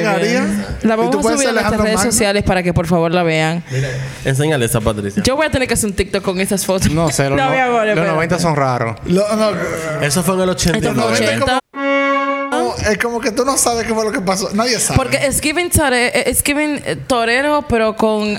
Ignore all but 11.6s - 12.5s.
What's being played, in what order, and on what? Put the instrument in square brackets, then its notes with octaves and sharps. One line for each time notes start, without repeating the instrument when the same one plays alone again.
[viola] C#4 C#5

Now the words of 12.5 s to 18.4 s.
como, es como que tú no sabes qué fue lo que pasó. Nadie sabe. Porque es Giving, tore, es giving eh, torero, pero con.